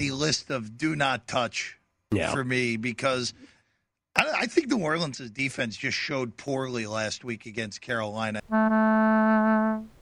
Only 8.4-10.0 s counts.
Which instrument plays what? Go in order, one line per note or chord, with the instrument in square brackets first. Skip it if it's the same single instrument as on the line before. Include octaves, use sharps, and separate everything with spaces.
[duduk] A3
A3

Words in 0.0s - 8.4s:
the list of do not touch yeah. for me because I, I think New Orleans' defense just showed poorly last week against Carolina.